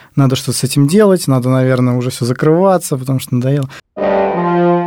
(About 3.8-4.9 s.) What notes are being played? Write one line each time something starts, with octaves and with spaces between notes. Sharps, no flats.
D2 G2 G3 C#4 D#5
F3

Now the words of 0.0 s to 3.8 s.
надо что-то с этим делать, надо, наверное, уже все закрываться, потому что надоело.